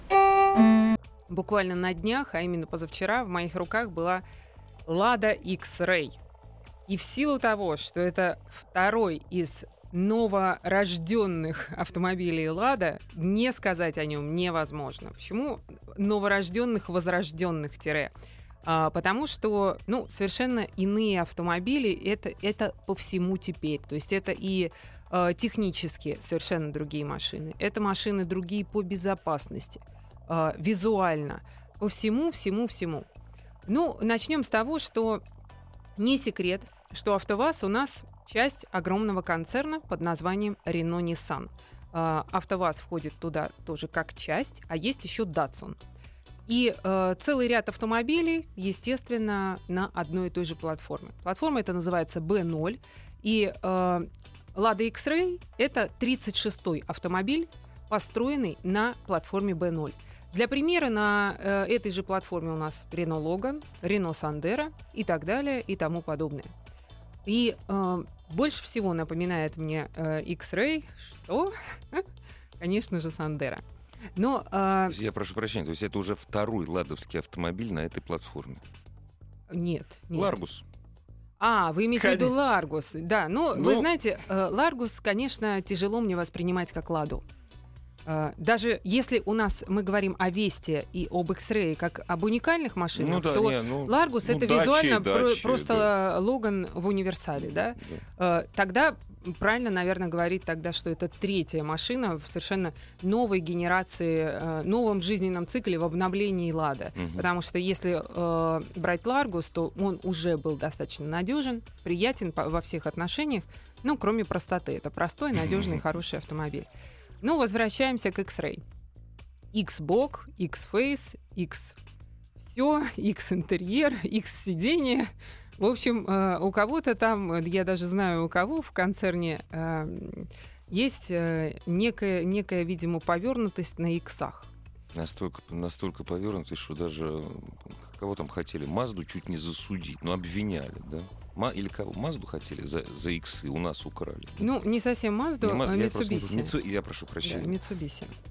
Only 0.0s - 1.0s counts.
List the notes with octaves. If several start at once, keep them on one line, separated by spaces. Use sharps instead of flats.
G4
A3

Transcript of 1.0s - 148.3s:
Буквально на днях, а именно позавчера, в моих руках была Lada X-Ray. И в силу того, что это второй из новорожденных автомобилей Лада, не сказать о нем невозможно. Почему новорожденных, возрожденных тире? А, потому что, ну, совершенно иные автомобили, это, это по всему теперь. То есть это и э, технически совершенно другие машины, это машины другие по безопасности, э, визуально, по всему, всему, всему. Ну, начнем с того, что не секрет, что АвтоВАЗ у нас часть огромного концерна под названием Renault Nissan. А, АвтоВАЗ входит туда тоже как часть, а есть еще Datsun. И э, целый ряд автомобилей, естественно, на одной и той же платформе. Платформа это называется B0. И э, Lada X-Ray это 36-й автомобиль, построенный на платформе B0. Для примера, на э, этой же платформе у нас Renault Logan, Renault Sandero и так далее и тому подобное. И э, больше всего напоминает мне э, X-Ray, что, конечно же, Sandero. Но э, Я прошу прощения, то есть это уже второй ладовский автомобиль на этой платформе. нет, нет. Ларгус. А, вы имеете в виду Конечно. Ларгус. Да, ну, Ну. вы знаете, э, Ларгус, конечно, тяжело мне воспринимать как Ладу. Э, Даже если у нас мы говорим о Весте и об X-Ray как об уникальных машинах, Ну да, то не, ну, Ларгус ну, это дачи, визуально про- дачи, просто да. Логан в универсале, да? Да. Э, Тогда правильно, наверное, говорить тогда, что это третья машина в совершенно новой генерации, э, новом жизненном цикле в обновлении Лада. Мгм. Потому что если брать Ларгус, то он уже был достаточно надежен, приятен во всех отношениях, ну, кроме простоты. Это простой, надежный, хороший автомобиль. Ну, возвращаемся к X-Ray. X-бок, X-face, X все, X-интерьер, X-сиденье. В общем, э, у кого-то там, я даже знаю у кого в концерне, э, есть э, некая, некая, видимо, повернутость на иксах. Настолько, настолько повернутый, что даже м, кого там хотели, Мазду чуть не засудить, но обвиняли, да? Ма- или кого? Мазду хотели за, за иксы, у нас украли. Ну, не совсем Мазду, Не а Мазду, я просто не- Mitsubishi. Митсу- я прошу Да, прощения. Mitsubishi.